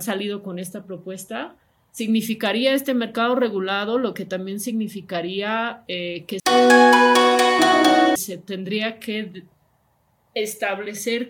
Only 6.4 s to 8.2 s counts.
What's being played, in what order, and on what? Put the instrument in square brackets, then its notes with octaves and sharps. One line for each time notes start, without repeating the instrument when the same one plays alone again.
[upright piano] B3 [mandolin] F#4
[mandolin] G#5
B4
F#4
F#4
[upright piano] E4 [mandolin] F#4
[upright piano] D#4
[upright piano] C#4 [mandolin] F#4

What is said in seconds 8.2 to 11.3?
se tendría que establecer